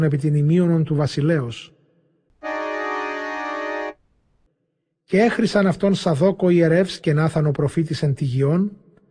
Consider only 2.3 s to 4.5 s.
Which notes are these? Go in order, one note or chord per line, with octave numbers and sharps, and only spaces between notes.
D4 D#4 F#4 G#4 D5 D#5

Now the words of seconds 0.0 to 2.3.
επί την ημίωνον του βασιλέως.